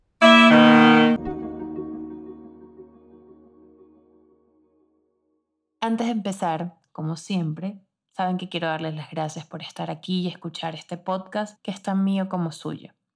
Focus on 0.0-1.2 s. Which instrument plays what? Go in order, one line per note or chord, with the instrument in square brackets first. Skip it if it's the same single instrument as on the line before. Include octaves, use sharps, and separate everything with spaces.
[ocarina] A#3 [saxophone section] E4 D5 E5
[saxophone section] B2 D#3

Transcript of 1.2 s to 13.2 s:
Antes de empezar, como siempre, saben que quiero darles las gracias por estar aquí y escuchar este podcast que es tan mío como suyo,